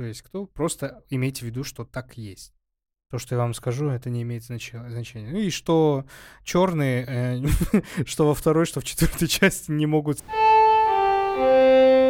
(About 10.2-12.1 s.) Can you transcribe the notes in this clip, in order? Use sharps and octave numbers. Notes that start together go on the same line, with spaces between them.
A4
G4
C4